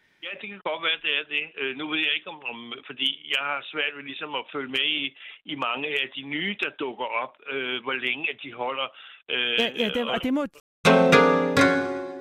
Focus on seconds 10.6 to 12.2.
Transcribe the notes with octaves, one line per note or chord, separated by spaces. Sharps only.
F3 F#3 A3 C4
D4 G#4 A#4
C#4 F4 F#4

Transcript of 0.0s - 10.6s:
Ja, det kan godt være, det er det. Øh, nu ved jeg ikke om, om, fordi jeg har svært ved ligesom at følge med i, i mange af de nye, der dukker op, øh, hvor længe at de holder. Øh, Ja, ja det, og det må